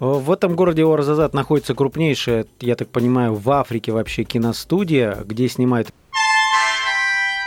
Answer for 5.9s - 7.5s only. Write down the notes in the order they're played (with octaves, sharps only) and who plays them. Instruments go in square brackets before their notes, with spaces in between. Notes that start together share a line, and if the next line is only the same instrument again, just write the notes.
[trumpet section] A5 C6
A3 E4 G4 A5 C6
G5 B5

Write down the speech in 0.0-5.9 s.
В этом городе Уарзазат находится крупнейшая, я так понимаю, в Африке вообще киностудия, где снимают